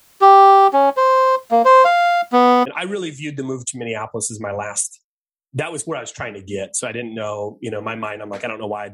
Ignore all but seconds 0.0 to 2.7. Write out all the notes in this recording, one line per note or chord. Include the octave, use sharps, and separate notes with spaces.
G4
C#4
C5
A#3
C5
F5
B3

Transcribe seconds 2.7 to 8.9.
And I really viewed the move to Minneapolis as my last that was where I was trying to get. So I didn't know, you know, my mind, I'm like, I don't know why I'd